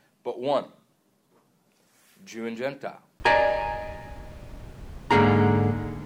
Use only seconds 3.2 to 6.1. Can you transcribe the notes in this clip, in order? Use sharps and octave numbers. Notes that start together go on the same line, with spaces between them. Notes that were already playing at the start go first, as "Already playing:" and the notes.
D5 D#5 G#5 A#5
G#2 D3 A#3 G#4 A#5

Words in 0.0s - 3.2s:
but one. Jew and Gentile,